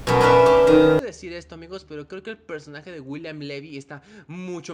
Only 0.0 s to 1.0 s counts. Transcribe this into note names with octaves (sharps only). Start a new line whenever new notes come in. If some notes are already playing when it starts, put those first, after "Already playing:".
F#2 B2
C#4 D4 B4 E5 F5
G4
D#3